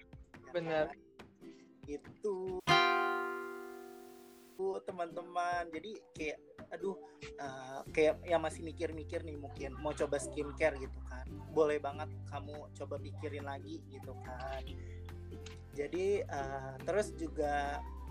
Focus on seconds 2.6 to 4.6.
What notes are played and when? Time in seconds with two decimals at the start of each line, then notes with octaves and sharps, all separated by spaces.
2.67 B3 F4 G4 G5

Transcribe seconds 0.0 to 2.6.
Ya bener. kan? Itu